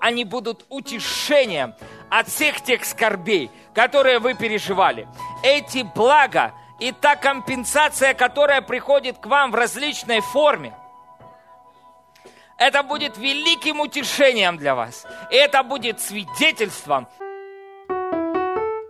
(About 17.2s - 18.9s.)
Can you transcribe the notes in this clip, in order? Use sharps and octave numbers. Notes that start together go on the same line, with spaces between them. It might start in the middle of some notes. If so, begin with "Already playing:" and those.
Already playing: G4
F#4
E4
F#4
A4